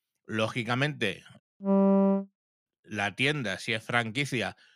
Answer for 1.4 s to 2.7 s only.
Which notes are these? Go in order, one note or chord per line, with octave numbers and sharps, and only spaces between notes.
G3